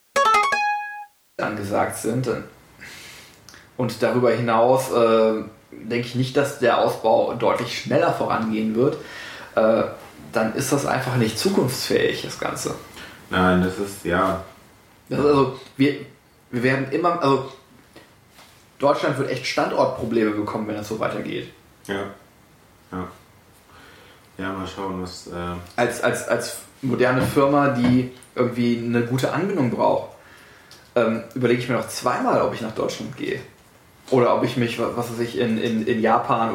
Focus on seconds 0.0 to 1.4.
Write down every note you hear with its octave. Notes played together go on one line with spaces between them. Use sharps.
C#5
A4
G#4
C#6
G#5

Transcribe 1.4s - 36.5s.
angesagt sind, und darüber hinaus äh, denke ich nicht, dass der Ausbau deutlich schneller vorangehen wird. Äh, dann ist das einfach nicht zukunftsfähig, das Ganze. Nein, das ist, ja, Das ist also, wir, wir werden immer, also Deutschland wird echt Standortprobleme bekommen, wenn das so weitergeht. ja, ja. Ja, mal schauen, was, äh, Als, als, als moderne Firma, die irgendwie eine gute Anbindung braucht, ähm, überlege ich mir noch zweimal, ob ich nach Deutschland gehe. Oder ob ich mich, was weiß ich, in, in, in Japan